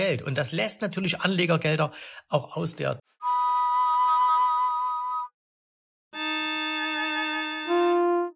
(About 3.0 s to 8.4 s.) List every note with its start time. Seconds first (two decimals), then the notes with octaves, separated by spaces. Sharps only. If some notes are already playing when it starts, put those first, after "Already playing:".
3.22 B5 D#6
6.16 D#4 A5
7.68 F4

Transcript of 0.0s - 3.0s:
Geld. Und das lässt natürlich Anlegergelder auch aus der